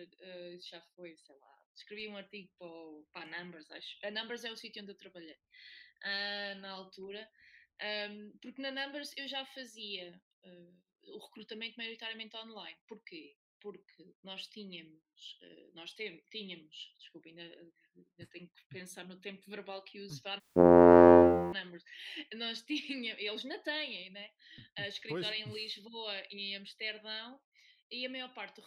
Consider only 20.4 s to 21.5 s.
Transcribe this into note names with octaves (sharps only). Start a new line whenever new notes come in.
F2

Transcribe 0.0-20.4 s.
uh, já foi, sei lá. Escrevi um artigo para, o, para a Numbers, acho. A Numbers é o sítio onde eu trabalhei uh, na altura. Um, porque na Numbers eu já fazia. Uh, o recrutamento maioritariamente online. Porquê? Porque nós tínhamos, eh, nós tínhamos, desculpa, ainda, ainda tenho que pensar no tempo verbal que uso para